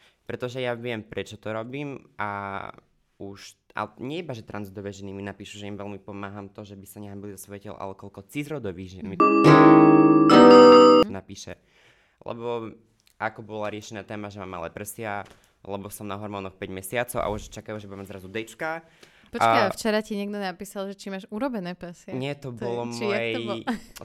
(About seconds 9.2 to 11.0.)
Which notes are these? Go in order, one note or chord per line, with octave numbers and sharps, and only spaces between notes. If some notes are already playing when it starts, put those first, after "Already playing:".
Already playing: G#3 C#4 E4 D6
D#3 G#3 C#4 E4
G3 B3 D#4 E6
D#6
D#6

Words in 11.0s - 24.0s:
mi to napíše. Lebo ako bola riešená téma, že mám malé prsia, lebo som na hormónoch 5 mesiacov a už čakajú, že budem zrazu dečka. Počkaj, A- včera ti niekto napísal, že či máš urobené pesie. Nie, to, To je- bolo jak mojej... to?